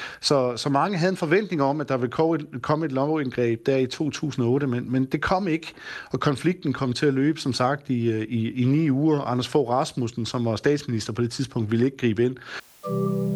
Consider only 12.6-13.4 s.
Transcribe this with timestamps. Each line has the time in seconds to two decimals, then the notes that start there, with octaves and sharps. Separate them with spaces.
12.85 C3 E3 G3 G4